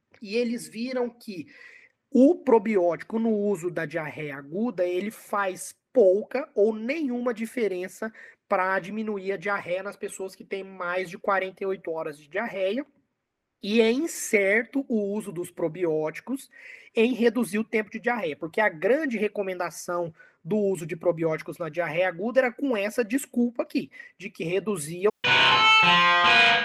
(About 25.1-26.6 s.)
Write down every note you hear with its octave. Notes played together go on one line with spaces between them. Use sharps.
C3 B4
A4
F3
A#3 B4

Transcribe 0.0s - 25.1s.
E eles viram que o probiótico no uso da diarreia aguda, ele faz pouca ou nenhuma diferença para diminuir a diarreia nas pessoas que têm mais de 48 horas de diarreia. E é incerto o uso dos probióticos em reduzir o tempo de diarreia, porque a grande recomendação do uso de probióticos na diarreia aguda era com essa desculpa aqui, de que reduzia